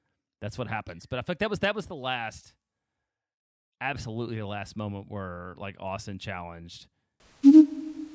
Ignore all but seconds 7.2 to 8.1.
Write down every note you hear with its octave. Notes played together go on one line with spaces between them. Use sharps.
C#4
D#4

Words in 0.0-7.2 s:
That's what happens. But i feel like that was that was the last absolutely the last moment where like austin challenged.